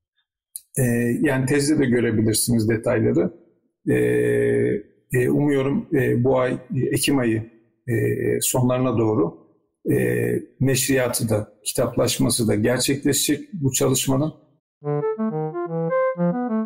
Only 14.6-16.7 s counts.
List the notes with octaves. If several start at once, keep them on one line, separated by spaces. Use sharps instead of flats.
D3
A4
A3
D#3
F4
E3
C5
F3
B3
A3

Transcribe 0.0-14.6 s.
e, yani tezde de görebilirsiniz detayları. E, e, umuyorum e, bu ay Ekim ayı e, sonlarına doğru e, neşriyatı da kitaplaşması da gerçekleşecek bu çalışmanın